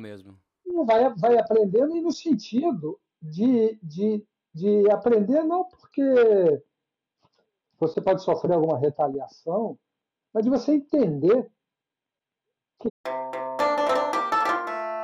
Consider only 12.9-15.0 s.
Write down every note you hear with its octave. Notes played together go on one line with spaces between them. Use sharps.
C3
C3
A#3 D4
D4
C3 C4
D4
A#3 G4
A4
A#3 G4
F4
A3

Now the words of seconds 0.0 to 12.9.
mesmo vai, vai aprendendo e no sentido de, de, de aprender não porque você pode sofrer alguma retaliação, mas de você entender que,